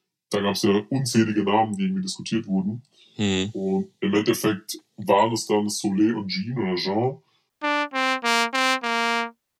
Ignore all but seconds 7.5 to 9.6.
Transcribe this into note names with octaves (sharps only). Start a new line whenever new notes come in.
D4
C4
A#3
C4
A#3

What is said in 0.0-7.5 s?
Da gab es ja unzählige Namen, die irgendwie diskutiert wurden. Hm. Und im Endeffekt waren es dann Soleil und Jean oder Jean.